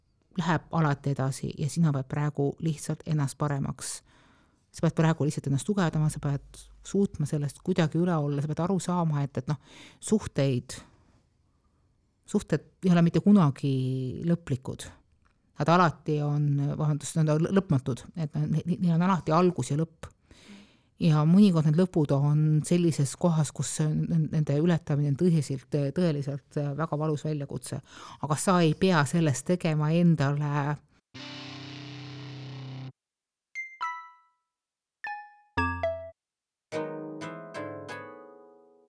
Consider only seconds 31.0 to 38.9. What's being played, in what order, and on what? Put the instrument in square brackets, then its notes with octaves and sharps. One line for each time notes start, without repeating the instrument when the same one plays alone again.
[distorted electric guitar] C3 D4
[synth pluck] C7
B5 E6 B6
G#5 A6
F2 A#5 D6 G#6 E7
E5
[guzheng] D#3 F#3 G#3 B3 D#4
E3 B3 C5 E5
G#2 D3 E4 C5
B3 G#4 C#5 A5 B5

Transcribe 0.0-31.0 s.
läheb alati edasi ja sina pead praegu lihtsalt ennast paremaks. sa pead praegu lihtsalt ennast tugevdama, sa pead suutma sellest kuidagi üle olla, sa pead aru saama, et, et noh, suhteid, suhted ei ole mitte kunagi lõplikud nad alati on, vabandust, nad on lõpmatud, et neil on alati algus ja lõpp. Ja mõnikord need lõpud on sellises kohas, kus nende ületamine on tõsiselt, tõeliselt väga valus väljakutse. aga sa ei pea sellest tegema endale